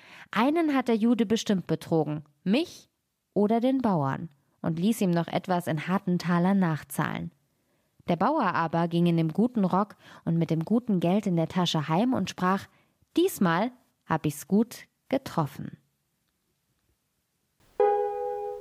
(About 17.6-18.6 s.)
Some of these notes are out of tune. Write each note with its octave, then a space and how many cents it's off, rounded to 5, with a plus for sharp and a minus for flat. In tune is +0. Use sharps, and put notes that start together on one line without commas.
G#4 +0 B4 +0 G#5 -35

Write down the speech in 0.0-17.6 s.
einen hat der Jude bestimmt betrogen, mich oder den Bauern. und ließ ihm noch etwas in harten Talern nachzahlen. Der Bauer aber ging in dem guten Rock und mit dem guten Geld in der Tasche heim und sprach, diesmal hab ich's gut getroffen.